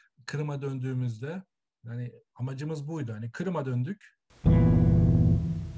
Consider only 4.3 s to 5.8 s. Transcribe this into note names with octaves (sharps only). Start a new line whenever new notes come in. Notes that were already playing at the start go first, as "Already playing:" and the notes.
G1 E2 A#2 E3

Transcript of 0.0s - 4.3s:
Kırım'a döndüğümüzde yani amacımız buydu. Hani Kırım'a döndük